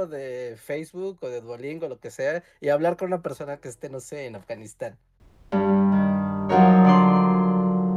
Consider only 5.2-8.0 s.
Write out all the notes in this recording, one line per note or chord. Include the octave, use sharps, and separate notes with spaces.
G2 G3
D#3
F3 F#3 D#4 F#4 A#4 C#5
D3 D5 C6